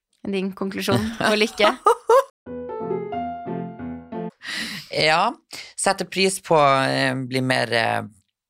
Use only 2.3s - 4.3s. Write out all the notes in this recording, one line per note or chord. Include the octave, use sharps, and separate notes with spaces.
E2 B4
A4
C3 F3 A3
G#4
E2 F5
C3 F3 A3
E2
F3 A3